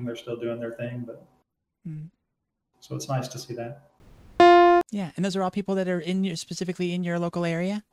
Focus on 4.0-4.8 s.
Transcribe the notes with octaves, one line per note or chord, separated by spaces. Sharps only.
F4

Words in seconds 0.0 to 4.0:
They're still doing their thing. But Hmm. so it's nice to see that.